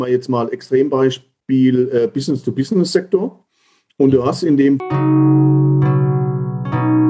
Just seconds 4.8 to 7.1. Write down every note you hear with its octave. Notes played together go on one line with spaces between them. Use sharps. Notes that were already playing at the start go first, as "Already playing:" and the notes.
Already playing: F#4
C#3 F#3 D#4
B2 F#3
C#4
B2 F#3 D#4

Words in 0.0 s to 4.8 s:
wir jetzt mal Extrembeispiel äh, Business-to-Business-Sektor. Und du hast in dem